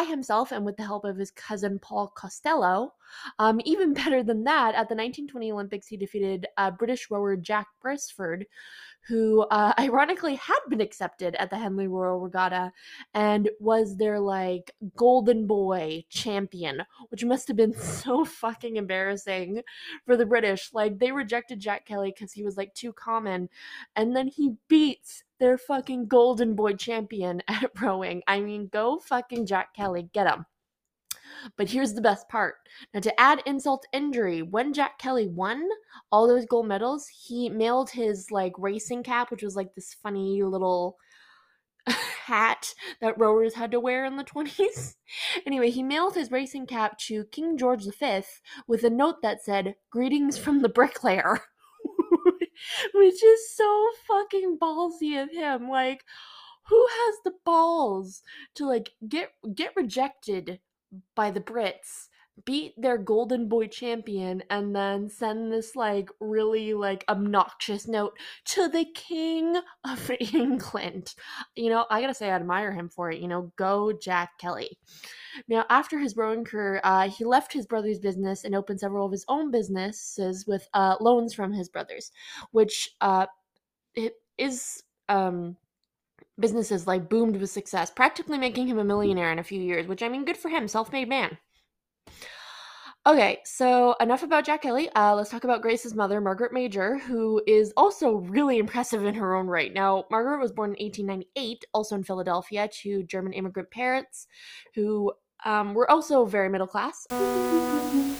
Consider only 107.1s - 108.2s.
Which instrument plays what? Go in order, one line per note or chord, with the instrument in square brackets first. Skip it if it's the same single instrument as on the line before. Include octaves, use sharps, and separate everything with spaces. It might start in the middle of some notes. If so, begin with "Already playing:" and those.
Already playing: [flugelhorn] B3
[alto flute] G4
F#4
E4
D4
C#4